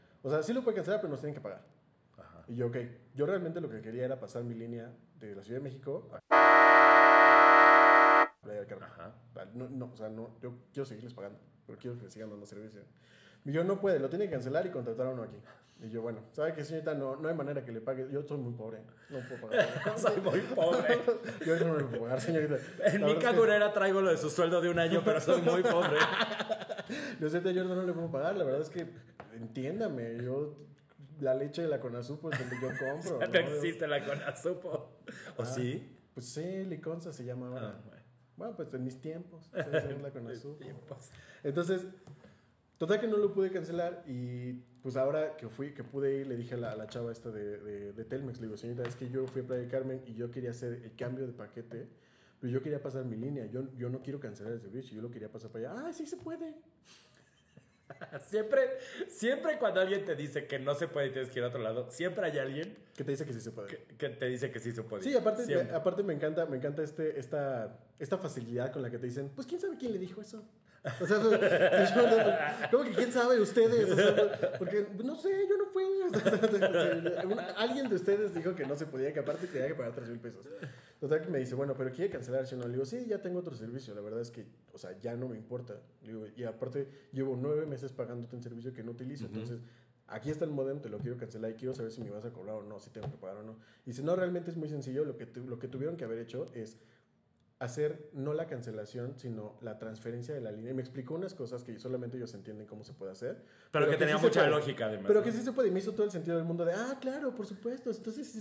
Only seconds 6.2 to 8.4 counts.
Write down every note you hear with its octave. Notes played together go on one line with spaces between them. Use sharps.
D4 E4 F#4 A#4 D#5 E5